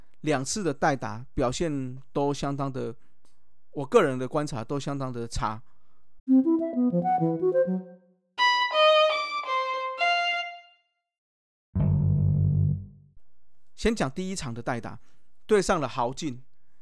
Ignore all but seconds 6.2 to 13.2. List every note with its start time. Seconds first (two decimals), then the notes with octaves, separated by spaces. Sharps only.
6.28 C4
6.45 E4
6.60 E5
6.75 B3
6.91 F3
7.03 F#5
7.20 E3
7.41 F#4
7.53 C5
7.66 F#3
8.38 B5
8.73 D#5
9.12 D6
9.46 C5
9.98 F5
11.75 G1 F#2